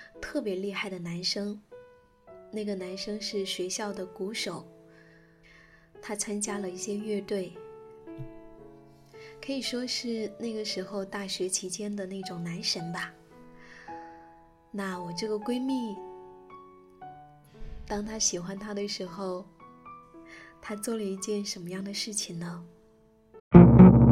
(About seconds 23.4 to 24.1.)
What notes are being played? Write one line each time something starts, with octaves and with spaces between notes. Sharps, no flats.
C2 A#2 F3
F#3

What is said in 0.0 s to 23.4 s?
特别厉害的男生，那个男生是学校的鼓手。他参加了一些乐队，可以说是那个时候大学期间的那种男神吧。那我这个闺蜜，当她喜欢他的时候，她做了一件什么样的事情呢？